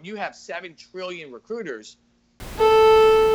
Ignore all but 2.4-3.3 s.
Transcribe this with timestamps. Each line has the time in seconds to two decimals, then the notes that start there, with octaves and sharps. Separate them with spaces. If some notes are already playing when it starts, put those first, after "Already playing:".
2.59 A4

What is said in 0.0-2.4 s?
you have seven trillion recruiters,